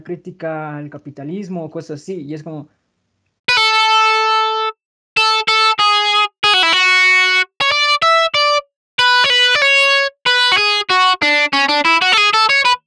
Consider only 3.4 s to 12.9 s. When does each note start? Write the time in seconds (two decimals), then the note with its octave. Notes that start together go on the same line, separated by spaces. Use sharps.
3.49 B4
3.57 A4
5.17 A4
5.48 A4
5.79 G#4
6.44 G#4
6.54 F#4
6.63 E4
6.73 F#4
7.61 C#5
7.72 D5
8.02 E5
8.34 D5
8.99 B4
9.24 C#5
9.30 B4
9.55 D5
9.62 C#5
10.26 B4
10.52 F#4
10.57 G#4
10.90 F#4
11.22 D4
11.53 C#4
11.69 D4
11.85 E4
12.02 F#4
12.12 A4
12.17 G#4
12.33 A4
12.49 C#5
12.65 B4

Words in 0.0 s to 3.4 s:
crítica al capitalismo o cosas así y es como,